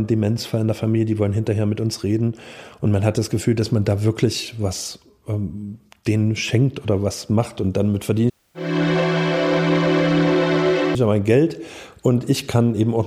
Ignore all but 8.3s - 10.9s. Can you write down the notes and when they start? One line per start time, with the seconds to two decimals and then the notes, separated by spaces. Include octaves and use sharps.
8.54 E3 D4 E4 F#4 C5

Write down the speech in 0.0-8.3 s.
einen Demenzfall in der Familie, die wollen hinterher mit uns reden. Und man hat das Gefühl, dass man da wirklich was ähm, denen schenkt oder was macht und damit verdiene